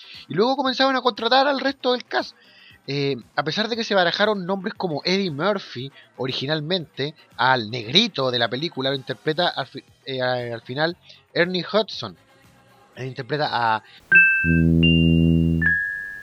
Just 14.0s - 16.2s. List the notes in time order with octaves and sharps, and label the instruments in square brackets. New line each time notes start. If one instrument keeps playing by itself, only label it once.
[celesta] G6 E7
[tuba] E2
[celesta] F7
G#6 A6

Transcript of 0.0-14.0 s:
Y luego comenzaron a contratar al resto del cast. Eh, a pesar de que se barajaron nombres como Eddie Murphy originalmente, al negrito de la película lo interpreta al, eh, al final Ernie Hudson. Él interpreta a